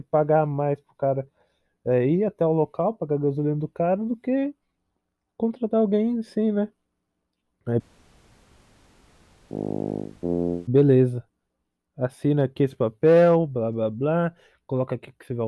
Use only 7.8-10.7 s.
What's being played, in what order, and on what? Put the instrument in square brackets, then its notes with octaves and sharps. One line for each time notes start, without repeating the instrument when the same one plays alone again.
[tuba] G#1
F2